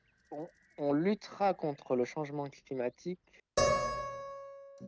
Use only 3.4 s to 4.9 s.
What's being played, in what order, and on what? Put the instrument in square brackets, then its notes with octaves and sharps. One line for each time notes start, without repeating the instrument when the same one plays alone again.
[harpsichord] C#5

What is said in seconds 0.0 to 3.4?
on luttera contre le changement climatique